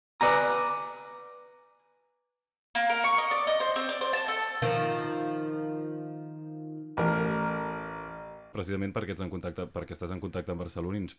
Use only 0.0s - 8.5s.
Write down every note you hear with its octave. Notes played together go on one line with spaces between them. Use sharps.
B4 D5 G#5 A#5
A#3
A#4
C#6
D#5
D5
D#5
C5
C4
D5
C5
A5
A4
D#3 F3
A1 A#4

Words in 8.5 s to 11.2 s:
precisament perquè, ets en contacte, perquè estàs en contacte amb barcelonins.